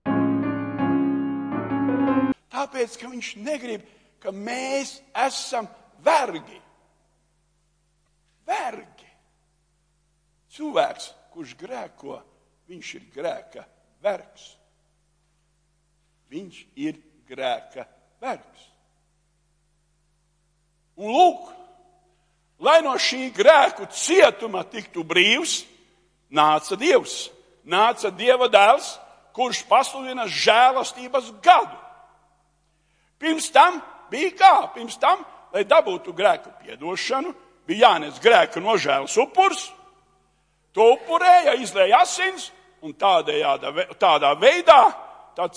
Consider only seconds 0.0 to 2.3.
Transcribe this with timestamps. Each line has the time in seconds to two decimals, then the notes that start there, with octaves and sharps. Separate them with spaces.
0.06 A2 F3 G#3 C#4
0.43 D4
0.78 G#2 F3 G#3 C#4
1.52 A2 F#3 A3 D4
1.70 C#4
1.89 B3
2.00 C#4
2.07 C4